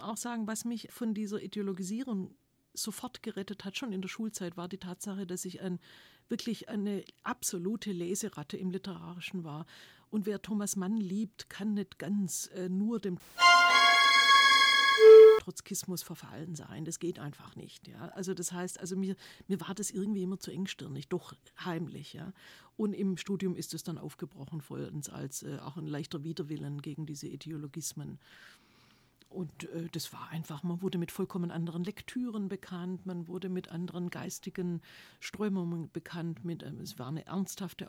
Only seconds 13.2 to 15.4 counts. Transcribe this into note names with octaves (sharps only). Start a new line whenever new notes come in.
F5 C6 F6
C#6 G#6 C7
A4